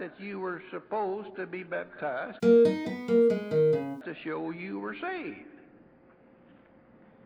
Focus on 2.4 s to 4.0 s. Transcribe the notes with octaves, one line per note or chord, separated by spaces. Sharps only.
A#3
D#4
B3
A#3
G#3
D#3
C#3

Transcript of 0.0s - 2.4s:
that you were supposed to be baptized